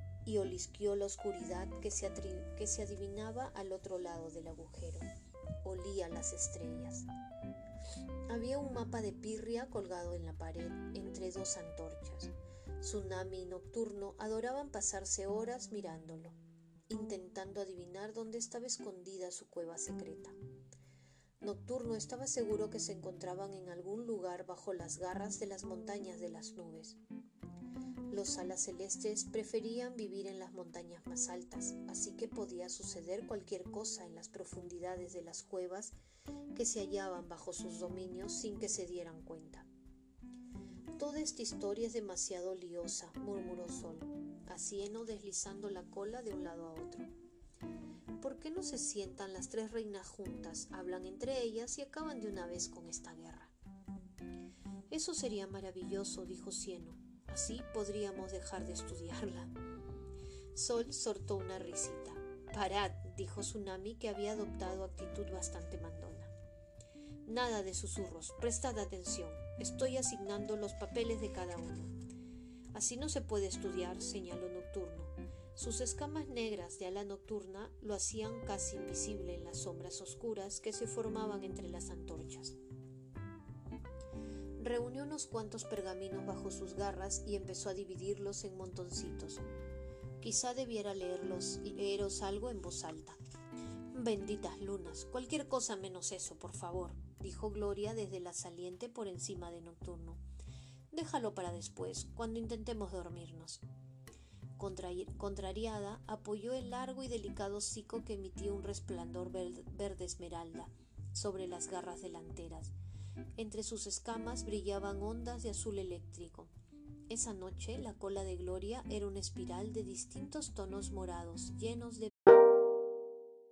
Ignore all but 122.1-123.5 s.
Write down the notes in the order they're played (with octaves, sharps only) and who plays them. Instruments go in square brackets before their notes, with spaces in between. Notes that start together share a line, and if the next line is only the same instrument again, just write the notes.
[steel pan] G4 A#4